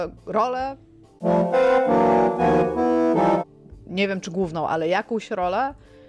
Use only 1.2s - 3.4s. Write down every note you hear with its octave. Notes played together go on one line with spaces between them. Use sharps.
F3 G3 A3
C4 B4 C5 F5 F#5
E3 F#3 A#3 D4
D#2 F3 A#3 B3 F#4 G#5
B3 E4
E3 F3 G3 D#4 A4